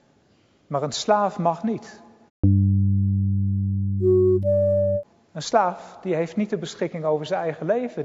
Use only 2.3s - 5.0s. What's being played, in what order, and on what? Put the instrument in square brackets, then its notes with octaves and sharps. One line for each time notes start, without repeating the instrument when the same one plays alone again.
[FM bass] G2
[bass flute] F#4
D5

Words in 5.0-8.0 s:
Een slaaf die heeft niet de beschikking over zijn eigen leven.